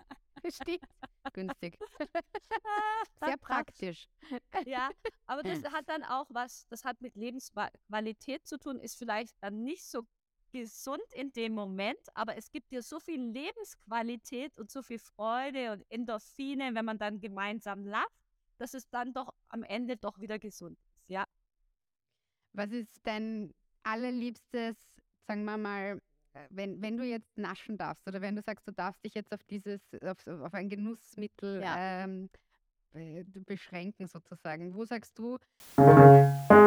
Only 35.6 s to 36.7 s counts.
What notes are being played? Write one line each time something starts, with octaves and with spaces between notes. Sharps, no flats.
C#3
D#3
C#3
G#3